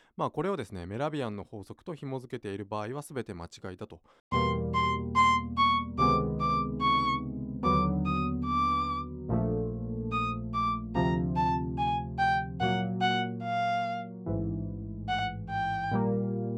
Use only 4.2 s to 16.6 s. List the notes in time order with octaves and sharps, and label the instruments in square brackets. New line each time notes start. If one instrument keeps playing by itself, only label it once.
[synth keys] E2 B2 G3 A#3 [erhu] C6
[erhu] C6
C6
C#6
[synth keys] C#2 C3 D#3 G#3 B3 [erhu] D6
[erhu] D6
C#6
[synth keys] D#2 D3 F#3 B3 [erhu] D6
[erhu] D#6
D6
[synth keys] A#1 A#2 F3 A3
[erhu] D#6
D6
[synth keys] D2 C3 F3 [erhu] A#5
[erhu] A5
G#5
G5
[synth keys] A#2 F#3 A#3 [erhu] F#5
[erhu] F#5
F5
[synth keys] A1 G#2 E3
[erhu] F#5
G5
[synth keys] A#2 G3 A#3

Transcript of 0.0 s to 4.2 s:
まあこれをですねメラビアンの法則と紐付けている場合は全て間違いだと